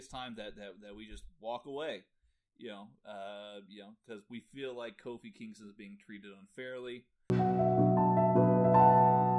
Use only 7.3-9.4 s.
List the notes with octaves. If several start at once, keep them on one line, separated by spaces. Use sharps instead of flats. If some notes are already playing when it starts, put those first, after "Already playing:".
Already playing: B2 F#3
F#5
E5
B2 F#3
A5
E5
B2 F#3 B4
E5
A5
F#5